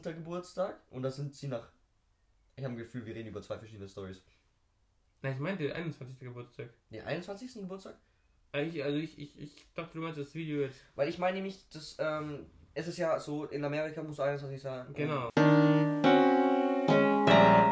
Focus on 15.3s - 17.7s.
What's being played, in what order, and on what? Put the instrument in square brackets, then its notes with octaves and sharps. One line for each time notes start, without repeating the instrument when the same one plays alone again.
[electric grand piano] D#3 [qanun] D4
[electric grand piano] C4 F#4 F#5 [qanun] C#4
[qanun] G#3 C#4
[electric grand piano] A#1 G3 D5 [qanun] E5 A#5